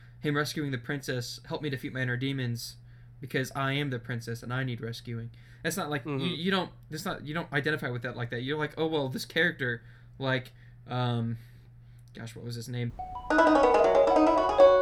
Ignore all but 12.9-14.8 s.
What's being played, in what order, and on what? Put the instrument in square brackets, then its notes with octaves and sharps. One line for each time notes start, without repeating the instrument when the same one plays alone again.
[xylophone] F#5
B5
[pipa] D#4 [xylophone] F#6
[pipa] E4
[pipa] D#4 [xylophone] F#5
[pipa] C#4
[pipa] B3 [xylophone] A#4
[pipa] G#3
[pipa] F#3 [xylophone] E5
[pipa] G#3 [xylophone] C#5
[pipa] E4
[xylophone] F#5
[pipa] D#4
[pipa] E4 [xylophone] E5
[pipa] F#4
[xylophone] B5
[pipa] G#4
[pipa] F#4 [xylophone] C#5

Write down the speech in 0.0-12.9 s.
him rescuing the princess helped me defeat my inner demons because I am the princess and I need rescuing. It's not like you, Mhm. you don't. It's not you don't identify with that like that. You're like, oh well, this character, like, um, gosh, what was his name?